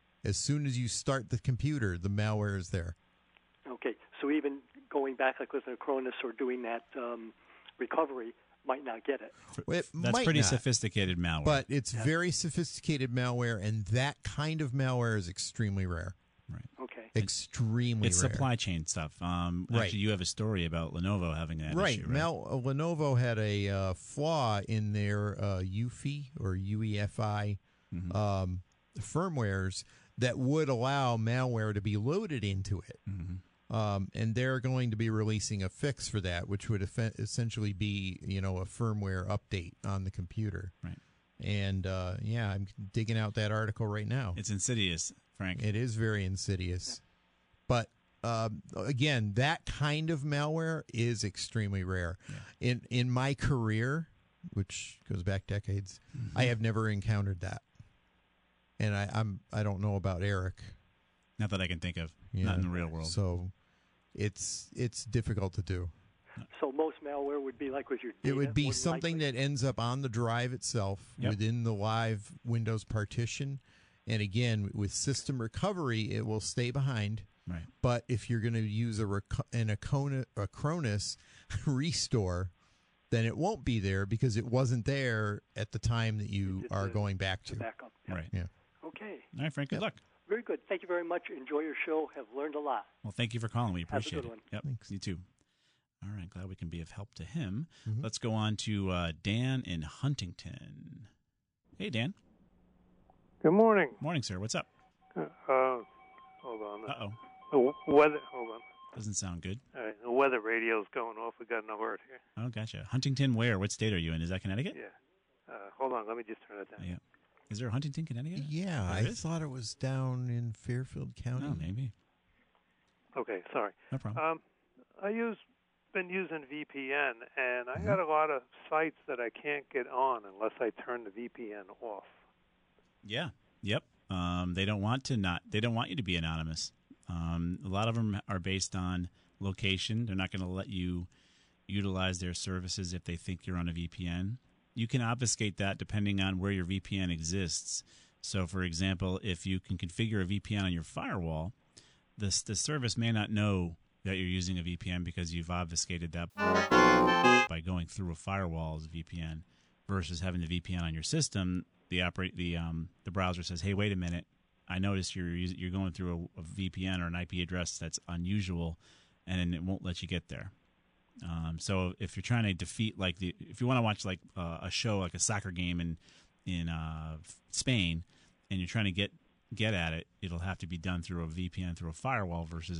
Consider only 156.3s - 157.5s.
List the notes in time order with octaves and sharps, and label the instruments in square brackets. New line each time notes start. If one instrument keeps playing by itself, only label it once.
[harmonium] F#2 G#3 [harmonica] D4
[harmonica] G3 C#4 D#4
[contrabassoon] B1 [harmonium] F3 C4 [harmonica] F4 F#4 F5
[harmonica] A4 G5
[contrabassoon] B2 [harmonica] G#4 C5 G#5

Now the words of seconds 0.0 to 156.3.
as soon as you start the computer, the malware is there. Okay, so even going back like with an Acronis or doing that um, recovery might not get it. Well, it That's might pretty not, sophisticated malware. but it's very sophisticated malware, and that kind of malware is extremely rare. Right. Extremely it's rare. supply chain stuff. Um, Right. Actually, you have a story about Lenovo having that right. issue, Mal, uh, Lenovo had a uh, flaw in their uh, UEFI or UEFI Mm-hmm. um, firmwares that would allow malware to be loaded into it. Mm-hmm. Um, and they're going to be releasing a fix for that, which would eff- essentially be, you know, a firmware update on the computer. Right. And uh, yeah, I'm digging out that article right now. It's insidious, Frank. It is very insidious. But um, again, that kind of malware is extremely rare. In in my career, which goes back decades, I have never encountered that. And I, I'm I don't know about Eric. Not that I can think of. Not in the real world. So it's it's difficult to do. So most malware would be like with your data. It would be something likely. that ends up on the drive itself Yep. within the live Windows partition. And again, with system recovery, it will stay behind. Right. But if you're going to use a rec- an Acona- Acronis restore, then it won't be there because it wasn't there at the time that you It's are a- going back the to. backup. Right. Yeah. Okay. All right, Frank. Good luck. Very good. Thank you very much. Enjoy your show. Have learned a lot. Well, thank you for calling. We Have a appreciate good it. one. Yep. Thanks. You too. All right. Glad we can be of help to him. Mm-hmm. Let's go on to uh, Dan in Huntington. Hey, Dan. Good morning. Morning, sir. What's up? Uh, hold on. Uh oh. The weather. Hold on. Doesn't sound good. All right, the weather radio's going off. We got an alert here. Oh, gotcha. Huntington, where? What state are you in? Is that Connecticut? Yeah. Uh, hold on, let me just turn it down. Yeah. Is there a Huntington, Connecticut? Yeah, There I is? thought it was down in Fairfield County. Oh, maybe. Okay, sorry. No problem. Um, I use been using VPN, and Mm-hmm. I got a lot of sites that I can't get on unless I turn the VPN off. Yeah. Yep. Um, they don't want to not. They don't want you to be anonymous. Um, a lot of them are based on location. They're not going to let you utilize their services if they think you're on a VPN. You can obfuscate that depending on where your VPN exists. So, for example, if you can configure a VPN on your firewall, this the service may not know that you're using a VPN because you've obfuscated that